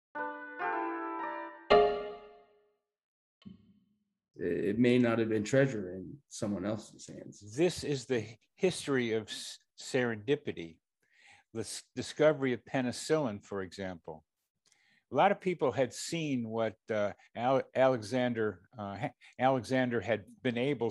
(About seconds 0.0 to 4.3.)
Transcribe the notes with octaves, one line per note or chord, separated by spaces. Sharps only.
D4 B4
F4 G4 A4
E4
D5 A#5
G#4 D5 D#5 F5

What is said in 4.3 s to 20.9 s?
It, may not have been treasure in someone else's hands. this is the history of serendipity the s- discovery of penicillin for example a lot of people had seen what uh, Al- alexander uh, alexander had been able